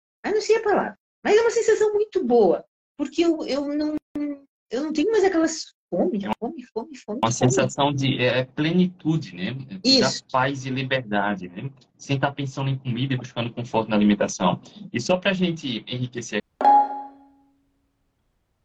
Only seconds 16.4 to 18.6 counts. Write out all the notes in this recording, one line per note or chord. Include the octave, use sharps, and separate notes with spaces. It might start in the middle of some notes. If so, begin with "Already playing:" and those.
C#4 G#5